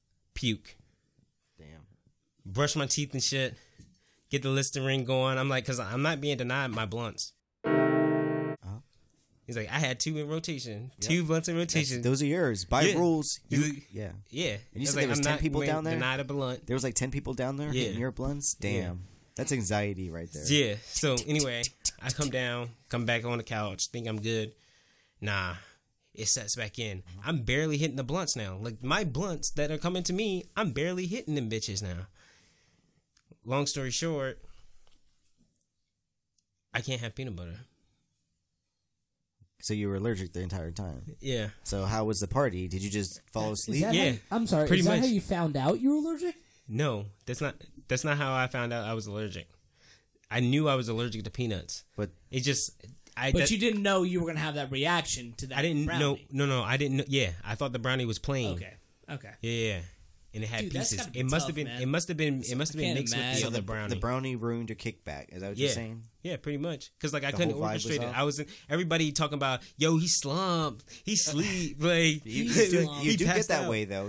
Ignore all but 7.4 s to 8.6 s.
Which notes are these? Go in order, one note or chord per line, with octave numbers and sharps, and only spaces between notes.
C3 D#3 A3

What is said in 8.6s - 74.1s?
Uh-huh. He's like, I had two in rotation, two blunts in rotation. Those are yours by Yeah. rules. You, yeah. yeah, And you It's said there was I'm 10 people down there? Denied a blunt. There was like ten people down there Yeah. hitting your blunts. Damn, that's anxiety right there. Yeah. So anyway, I come down, come back on the couch, think I'm good. Nah, it sets back in. Mm-hmm. I'm barely hitting the blunts now. Like my blunts that are coming to me, I'm barely hitting them bitches now. Long story short, I can't have peanut butter. So you were allergic the entire time. Yeah. So how was the party? Did you just fall asleep? Yeah, how, I'm sorry. pretty is that much. how you found out you were allergic? No, that's not that's not how I found out I was allergic. I knew I was allergic to peanuts. But It just I But that- you didn't know you were gonna have that reaction to that. I didn't know brownie. no no I didn't know yeah, I thought the brownie was plain. Okay. Okay. Yeah, yeah. And it had Dude, that's pieces. gotta be It must tough, have been. man. It must have been. It must have been can't mixed with the so other the, brownie. the brownie ruined your kickback. Is that what yeah, you're saying? yeah, pretty much. Because like I The couldn't whole vibe was orchestrate it. I was everybody talking about yo, he slumped, he sleep, like You, you do, you he do get that out. way though.